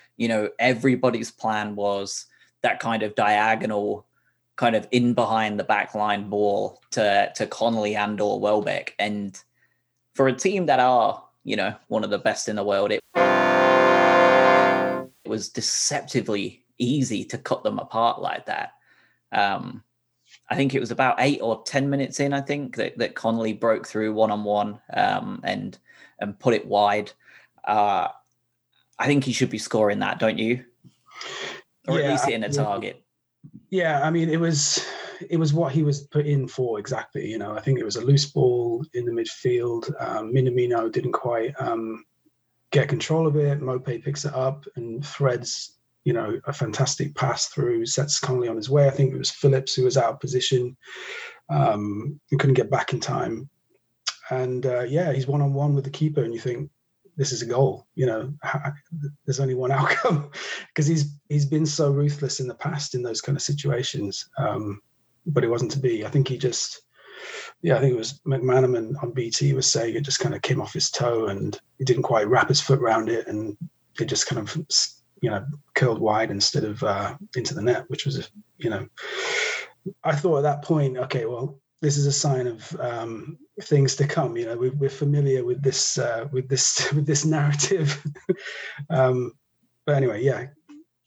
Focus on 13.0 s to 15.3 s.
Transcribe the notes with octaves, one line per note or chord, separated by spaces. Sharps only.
G2 C3 F3 F4